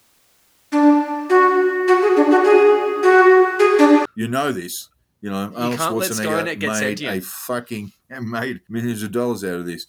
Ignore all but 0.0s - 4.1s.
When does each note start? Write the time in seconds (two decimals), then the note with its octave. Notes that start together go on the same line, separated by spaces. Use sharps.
0.72 D4
1.30 F#4
1.88 F#4
2.02 G#4
2.17 D4
2.31 F#4
2.45 G#4
3.03 F#4
3.59 G#4
3.79 D4